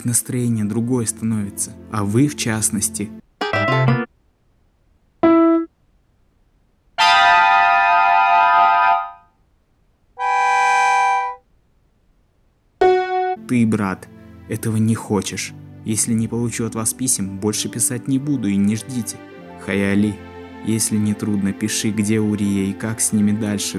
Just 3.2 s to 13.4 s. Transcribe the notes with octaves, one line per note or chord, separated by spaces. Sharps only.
G4 G#4 A#4
G#2 G3 G4 E5
C3 F4 A4
A#3 B3 F4 B5
E4
F5 G5 A5 B5 D#6
B4 G5 G#5
F#4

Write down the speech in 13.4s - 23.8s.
ты, брат, этого не хочешь. Если не получу от вас писем, больше писать не буду и не ждите. Хаяли, если не трудно, пиши, где Урия и как с ними дальше